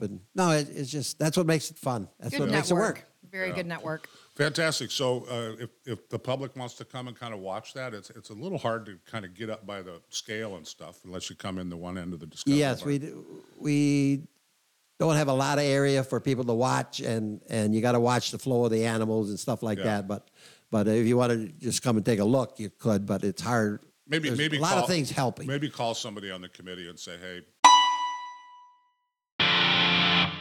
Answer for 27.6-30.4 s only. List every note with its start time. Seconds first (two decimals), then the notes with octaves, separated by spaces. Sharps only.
27.65 B5
29.41 F2 D3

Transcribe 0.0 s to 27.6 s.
And no, it, it's just that's what makes it fun. That's Good what makes it network. work. Very good network. Fantastic. So, uh, if, if the public wants to come and kind of watch that, it's it's a little hard to kind of get up by the scale and stuff unless you come in the one end of the discussion. Yes, we do- we don't have a lot of area for people to watch, and and you got to watch the flow of the animals and stuff like Yeah. that. But but if you want to just come and take a look, you could. But it's hard. maybe There's maybe a lot call, of things helping. Maybe call somebody on the committee and say, hey,